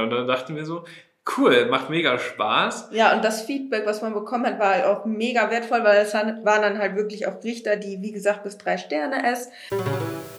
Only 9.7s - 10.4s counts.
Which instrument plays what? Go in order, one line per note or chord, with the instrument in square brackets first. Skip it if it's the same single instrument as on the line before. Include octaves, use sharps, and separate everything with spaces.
[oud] G3
F#3
C#3
F#3
E3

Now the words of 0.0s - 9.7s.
Und dann dachten wir so, cool, macht mega Spaß. Ja, und das Feedback, was man bekommen hat, war halt auch mega wertvoll, weil es waren dann halt wirklich auch Richter, die, wie gesagt, bis drei Sterne es